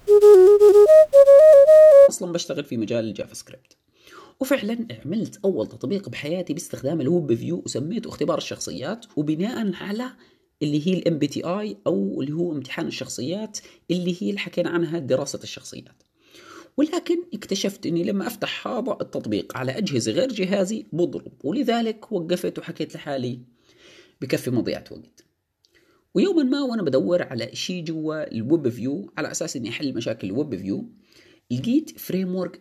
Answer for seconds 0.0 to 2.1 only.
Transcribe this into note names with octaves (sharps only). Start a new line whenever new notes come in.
G#4
G#4
F#4
G#4
G#4
F#4
G#4
D#5
C#5
C#5
D#5
C#5
D#5
C#5